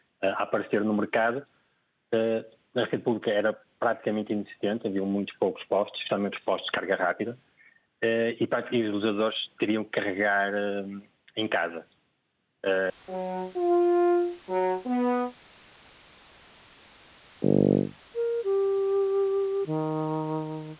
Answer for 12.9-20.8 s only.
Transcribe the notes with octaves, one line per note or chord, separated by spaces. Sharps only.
F#3
F4
F#3
B3
G1
A#4
G4
D#3